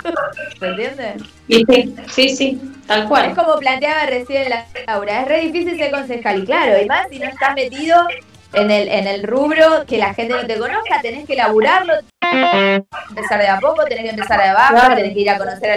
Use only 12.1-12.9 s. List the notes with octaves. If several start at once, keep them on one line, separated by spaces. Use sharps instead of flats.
F4
C4
F4
G3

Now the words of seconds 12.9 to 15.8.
empezar de a poco, tenés que empezar de abajo, tenés que ir a conocer a